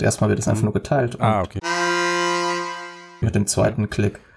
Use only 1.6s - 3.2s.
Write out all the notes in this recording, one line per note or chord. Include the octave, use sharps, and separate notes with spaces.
F3 B5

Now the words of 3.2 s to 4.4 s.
mit dem zweiten ja. Klick